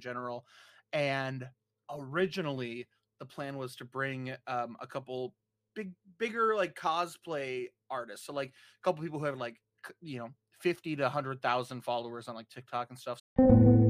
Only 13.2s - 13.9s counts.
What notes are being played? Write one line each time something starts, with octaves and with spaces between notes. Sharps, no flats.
C4
A2 B3
B3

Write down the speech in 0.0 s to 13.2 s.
general. And originally the plan was to bring um, a couple big, bigger like cosplay artists. So like a couple people who have like you know 50 to 100,000 followers on like TikTok and stuff.